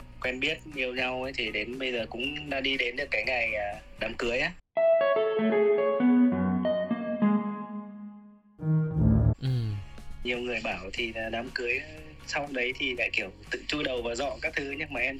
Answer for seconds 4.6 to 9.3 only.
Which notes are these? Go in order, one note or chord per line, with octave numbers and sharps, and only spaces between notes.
E5
C#5
A4
A3
G#4
C#5
B3
F#2
D#5
A#3
G#3
D#3
A1 D2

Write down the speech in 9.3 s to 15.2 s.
Ừ. Nhiều người bảo thì là đám cưới sau đấy thì lại kiểu tự chui đầu vào dọ các thứ nhưng mà em